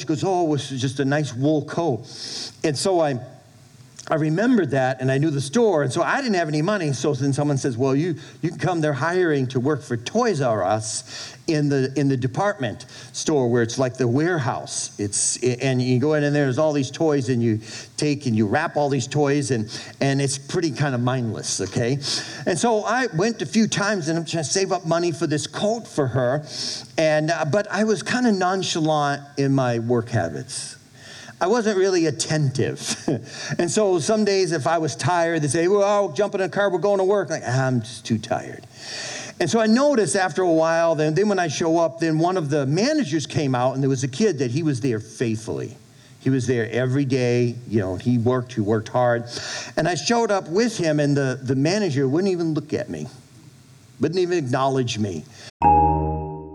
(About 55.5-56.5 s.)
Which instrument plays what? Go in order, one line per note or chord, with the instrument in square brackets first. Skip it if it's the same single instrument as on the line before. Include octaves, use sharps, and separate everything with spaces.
[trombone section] D#2 [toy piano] D4 A#5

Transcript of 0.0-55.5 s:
She goes, Oh, it was just a nice wool coat. And so I, I remembered that and I knew the store. And so I didn't have any money. So then someone says, Well, you, you can come, they're hiring to work for Toys R Us in the, in the department store where it's like the warehouse. It's, and you go in and there's all these toys and you take and you wrap all these toys and, and it's pretty kind of mindless, okay? And so I went a few times and I'm trying to save up money for this coat for her. And, uh, but I was kind of nonchalant in my work habits. I wasn't really attentive. and so some days, if I was tired, they'd say, Well, I'll jump in a car, we're going to work. Like, ah, I'm just too tired. And so I noticed after a while, then, then when I show up, then one of the managers came out, and there was a kid that he was there faithfully. He was there every day. You know, he worked, he worked hard. And I showed up with him, and the, the manager wouldn't even look at me, wouldn't even acknowledge me.